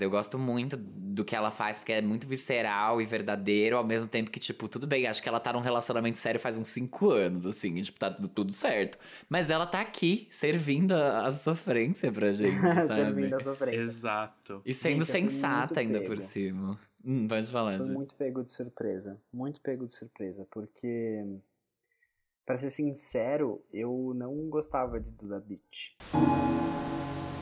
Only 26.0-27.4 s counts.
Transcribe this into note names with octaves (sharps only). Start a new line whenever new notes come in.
F#1 E2 D#3 G#5